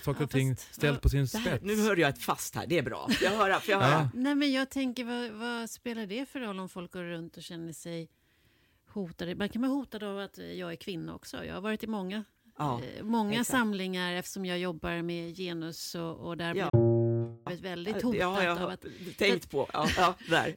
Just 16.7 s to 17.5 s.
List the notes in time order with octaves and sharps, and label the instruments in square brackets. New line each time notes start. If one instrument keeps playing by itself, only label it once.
[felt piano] A#2